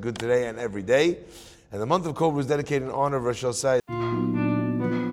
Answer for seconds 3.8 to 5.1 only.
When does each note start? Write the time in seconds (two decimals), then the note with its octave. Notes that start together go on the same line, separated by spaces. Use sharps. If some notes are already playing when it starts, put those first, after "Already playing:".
3.88 A#2 F4
4.11 F#3 B3 D#4
4.34 A#2 D4
4.57 F#3 B3 D#4
4.80 F3 B3